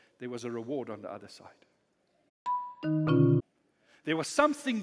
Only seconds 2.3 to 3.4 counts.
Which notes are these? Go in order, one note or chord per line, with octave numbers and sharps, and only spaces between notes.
B5
D#3 D#4
B2 D3 C#4 F4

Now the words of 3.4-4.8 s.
There was something